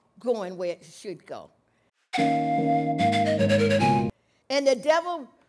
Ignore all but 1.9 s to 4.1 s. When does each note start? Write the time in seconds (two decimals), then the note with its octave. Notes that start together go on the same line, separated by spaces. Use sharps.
2.14 F#5
2.18 D#3 A#3 C#4 F5
2.58 D#3 A#3 C#4
2.99 G#2 D#3 A#3 F5
3.12 F5
3.25 D#5
3.39 G#2 C#5
3.41 D#3 A#3
3.49 C#5
3.59 A#4
3.70 C#5
3.79 C#2 B2 A#3 F4 G#5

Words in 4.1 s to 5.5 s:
And the devil